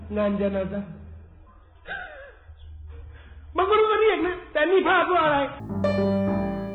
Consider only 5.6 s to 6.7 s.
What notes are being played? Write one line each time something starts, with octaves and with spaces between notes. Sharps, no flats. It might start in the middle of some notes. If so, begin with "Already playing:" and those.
Already playing: A1
G2
D5
G3
A1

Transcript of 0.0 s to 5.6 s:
งานจนาซะบางคนก็เรียกนะ แต่นี่ภาพว่าอะไร